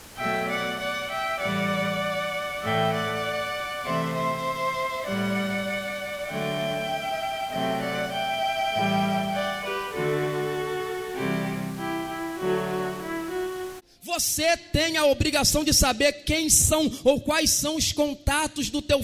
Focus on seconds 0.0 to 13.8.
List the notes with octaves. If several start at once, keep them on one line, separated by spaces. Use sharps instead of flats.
B2 F#3 A3 E5 G5
D5 F#5
D5 F#5
E5 G5
A2 E3 G3 D5 F#5
A2 E3 A3 E5 G5
D5 F#5
C3 E3 A3 C5 E5
C5 E5
A2 G3 D5 F#5
D3 F#3 A3 E5 G5
C3 F#3 A3 E5 G5
D5 F#5
E5 G5
A2 E3 G3
D5 F#5
G4 B4
D3 A3 F#4 A4
C3 E3 G3 E4 G4
E4 G4
E4
D3 F#3 A3 F#4
F#4
E4
F#4